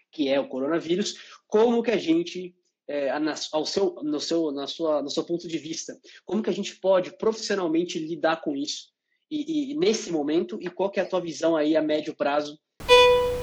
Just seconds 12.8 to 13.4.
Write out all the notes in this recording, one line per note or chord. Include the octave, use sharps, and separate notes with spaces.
B4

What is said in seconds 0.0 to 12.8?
que é o coronavírus. Como que a gente, é, ao seu, no, seu, na sua, no seu ponto de vista, como que a gente pode profissionalmente lidar com isso? E, e nesse momento, e qual que é a tua visão aí a médio prazo